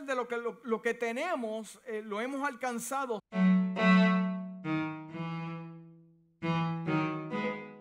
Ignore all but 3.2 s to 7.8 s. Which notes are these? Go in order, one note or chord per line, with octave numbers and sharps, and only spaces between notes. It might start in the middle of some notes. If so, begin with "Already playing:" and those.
F#3 A3
F#3 A3
D#3
E3
E3
D#3 F#3
G#3 B3